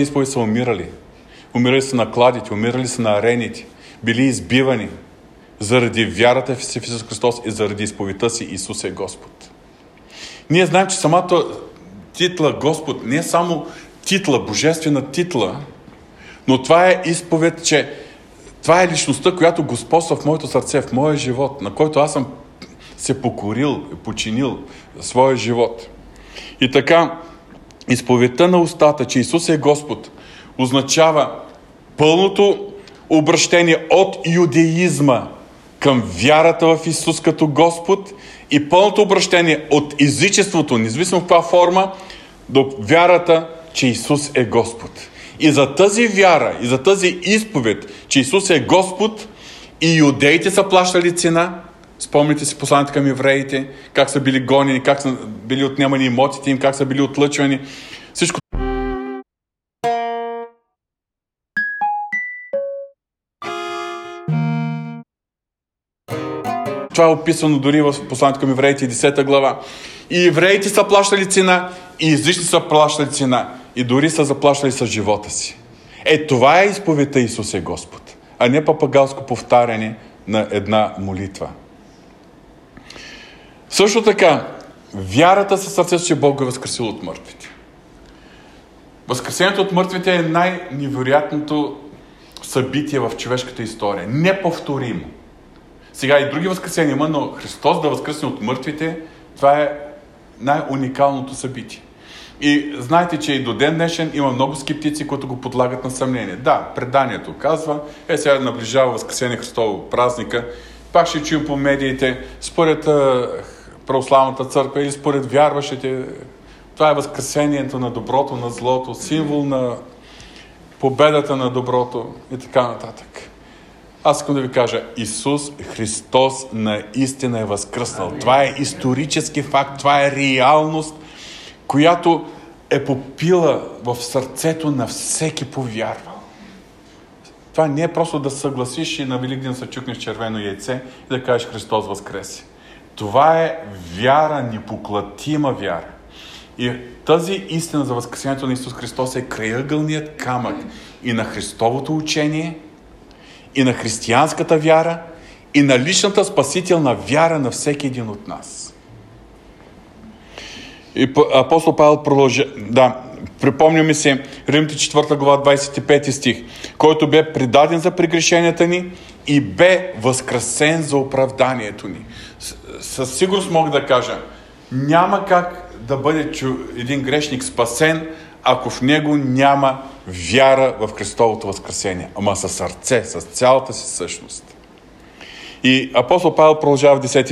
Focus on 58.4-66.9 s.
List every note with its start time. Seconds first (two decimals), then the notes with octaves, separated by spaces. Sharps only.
58.53 E1 C4 G4
59.84 A#3
61.57 G#6
61.81 G#5
62.13 B6
62.53 C#5
63.42 F4 G#4 D6
64.28 D#3 A#3
66.08 F#2 C3 D#3
66.45 B3 C#4 F4
66.66 C#3 G3 C4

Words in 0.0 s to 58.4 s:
изповед са умирали. Умирали са на кладите, умирали са на арените, били избивани заради вярата в Исус Христос и заради изповедта си Исус е Господ. Ние знаем, че самата титла Господ не е само титла, божествена титла, но това е изповед, че това е личността, която господства в моето сърце, в моя живот, на който аз съм се покорил, починил своя живот. И така, изповедта на устата, че Исус е Господ, означава пълното обращение от юдеизма към вярата в Исус като Господ и пълното обращение от езичеството, независимо в каква форма, до вярата, че Исус е Господ. И за тази вяра, и за тази изповед, че Исус е Господ, и юдеите са плащали цена. Спомните си посланието към евреите, как са били гонени, как са били отнемани имотите им, как са били отлъчвани. Всичко